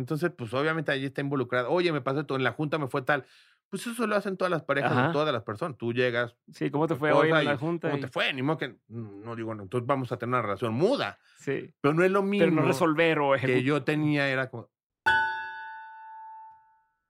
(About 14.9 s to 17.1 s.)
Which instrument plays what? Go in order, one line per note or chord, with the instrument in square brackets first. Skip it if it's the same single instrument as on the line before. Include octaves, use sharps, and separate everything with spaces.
[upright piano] A5 F#6 G#6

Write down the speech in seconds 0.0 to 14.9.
Entonces, pues obviamente allí está involucrado. Oye, me pasó esto, en la junta me fue tal. Pues eso lo hacen todas las parejas o todas las personas. Tú llegas, Sí, ¿cómo te fue hoy en la junta? ¿Cómo y- te fue? Ni modo que, no digo, no, entonces vamos a tener una relación muda. Sí. Pero no es lo mismo Pero no resolver o que ejecutar. yo tenía, era como,